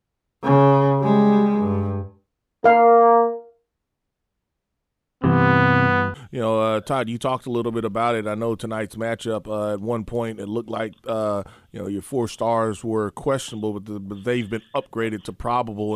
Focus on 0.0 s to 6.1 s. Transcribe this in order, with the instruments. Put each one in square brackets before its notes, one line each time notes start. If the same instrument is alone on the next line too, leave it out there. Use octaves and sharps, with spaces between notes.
[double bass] C#3
G3 G#3
G2
[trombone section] A#3 [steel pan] A#4 F5
[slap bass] G2 E3 [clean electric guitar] C3 [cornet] B3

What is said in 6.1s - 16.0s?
you know, uh, Todd, you talked a little bit about it. I know tonight's matchup. Uh, at one point, it looked like uh, you know your four stars were questionable, but, the, but they've been upgraded to probable.